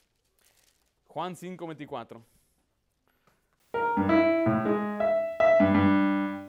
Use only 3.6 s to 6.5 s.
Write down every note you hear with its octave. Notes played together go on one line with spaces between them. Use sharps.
A#4
G2
E4
A2
G#3
E5
E5
G2
G2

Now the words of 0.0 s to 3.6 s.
Juan 5:24.